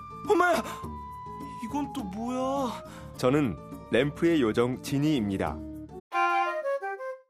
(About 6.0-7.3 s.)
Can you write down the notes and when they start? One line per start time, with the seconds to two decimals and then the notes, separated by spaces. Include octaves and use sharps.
6.12 F4 G5
6.30 G5
6.47 D#5
6.64 C#5
6.81 G4
6.98 C5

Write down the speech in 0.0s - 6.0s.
엄마야! 이건 또 뭐야? 저는 램프의 요정 지니입니다.